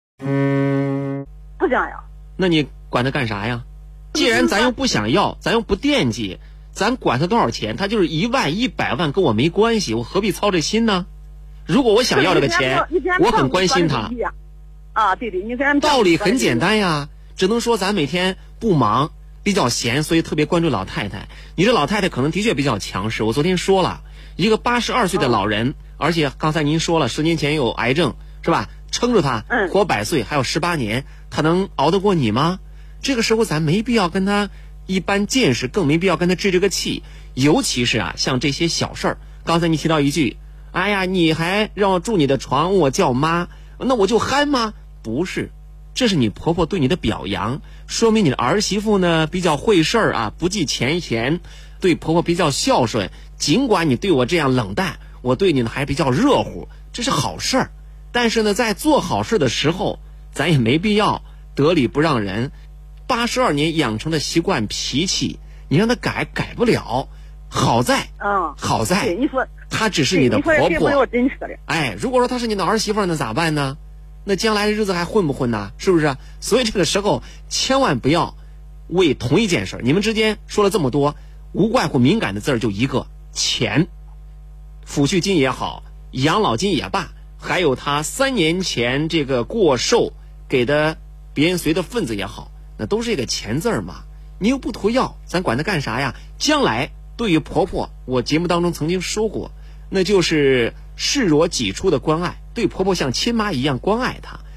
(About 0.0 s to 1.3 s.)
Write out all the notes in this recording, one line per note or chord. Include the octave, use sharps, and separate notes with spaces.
C#3